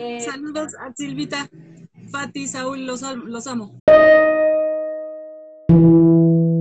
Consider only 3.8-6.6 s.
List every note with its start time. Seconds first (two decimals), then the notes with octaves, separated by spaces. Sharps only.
3.88 D#5
5.69 E3